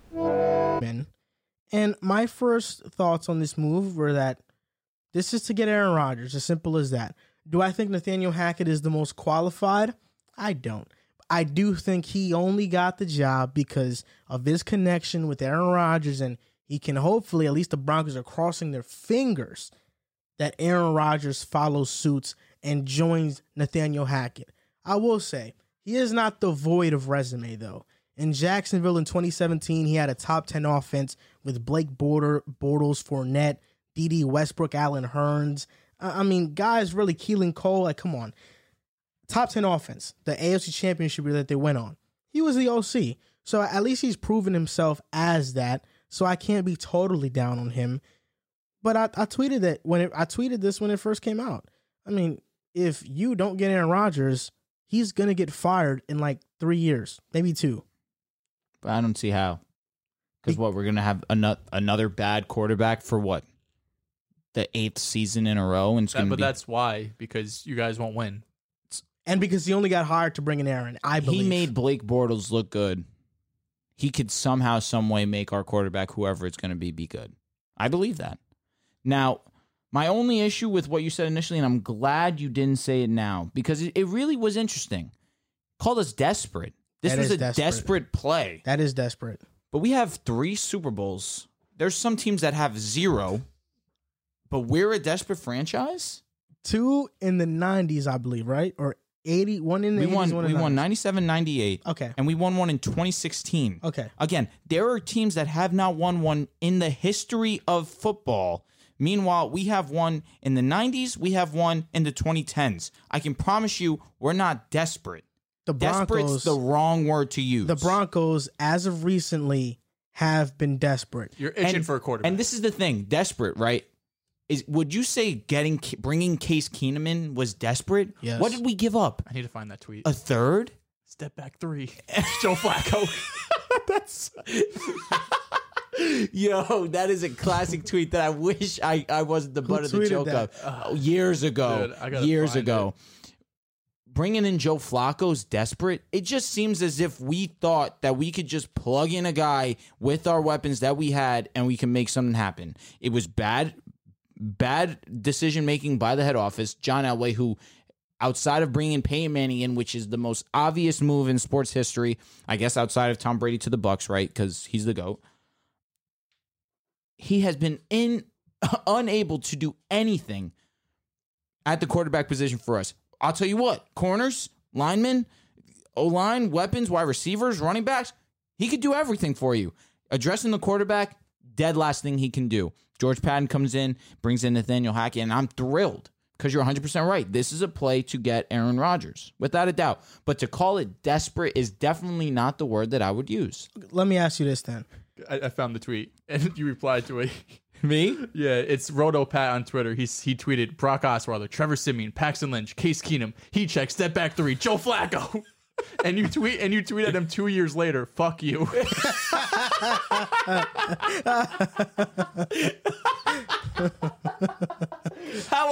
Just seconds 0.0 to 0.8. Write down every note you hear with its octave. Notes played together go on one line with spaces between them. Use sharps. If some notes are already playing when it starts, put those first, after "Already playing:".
G2 D3 E4
D4
E4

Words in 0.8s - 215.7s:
in. And my first thoughts on this move were that this is to get Aaron Rodgers, as simple as that. Do I think Nathaniel Hackett is the most qualified? I don't. I do think he only got the job because of his connection with Aaron Rodgers, and he can hopefully, at least the Broncos are crossing their fingers that Aaron Rodgers follows suits and joins Nathaniel Hackett. I will say, he is not devoid of resume, though. In Jacksonville in 2017, he had a top 10 offense with Blake Border, Bortles, Fournette, Dede Westbrook, Allen Hurns. I mean, guys really Keelan Cole. Like, come on. Top 10 offense, the AFC championship year that they went on. He was the OC. So at least he's proven himself as that. So I can't be totally down on him. But I, I tweeted that when it, I tweeted this when it first came out. I mean, if you don't get Aaron Rodgers, he's gonna get fired in like three years, maybe two. But I don't see how. Because what we're gonna have another another bad quarterback for what? The eighth season in a row, and it's That- going to but be. that's why because you guys won't win. And because he only got hired to bring in Aaron, I believe he made Blake Bortles look good. He could somehow, some way, make our quarterback, whoever it's going to be, be good. I believe that. Now, my only issue with what you said initially, and I'm glad you didn't say it now because it, it really was interesting. Called us desperate. This That was is a desperate. desperate play. that is desperate. But we have three Super Bowls. There's some teams that have zero, but we're a desperate franchise. Two in the '90s, I believe, right? Or eighty one in the We 80s, won. one in We the won 90s. 97, 98. Okay. and we won one in 2016. Okay. Again, there are teams that have not won one in the history of football. Meanwhile, we have one in the 90s, we have one in the 2010s. I can promise you, we're not desperate. The Desperate's Broncos, the wrong word to use. the Broncos, as of recently, have been desperate. You're itching and, for a quarterback. And this is the thing, desperate, right? Is would you say getting bringing Case Keenum in was desperate? Yes. What did we give up? I need to find that tweet. A third? Step back three. Joe Flacco. That's Yo, that is a classic tweet that I wish I, I wasn't the butt of the joke that? of. Oh, years ago. Dude, years ago. Bringing in Joe Flacco's desperate. It just seems as if we thought that we could just plug in a guy with our weapons that we had and we can make something happen. It was bad, bad decision making by the head office. John Elway, who outside of bringing Peyton Manning in, which is the most obvious move in sports history, I guess outside of Tom Brady to the Bucs, right? Because he's the goat. He has been in unable to do anything at the quarterback position for us. I'll tell you what, corners, linemen, O line, weapons, wide receivers, running backs, he could do everything for you. Addressing the quarterback, dead last thing he can do. George Paton comes in, brings in Nathaniel Hackett, and I'm thrilled because you're 100% right. This is a play to get Aaron Rodgers, without a doubt. But to call it desperate is definitely not the word that I would use. Let me ask you this then. I, I found the tweet and you replied to it. Me? Yeah, it's Roto Pat on Twitter. He's he tweeted Brock Osweiler, Trevor Siemian, Paxton Lynch, Case Keenum, he check, step back three, Joe Flacco. and you tweet and you tweet at him two years later. Fuck you. How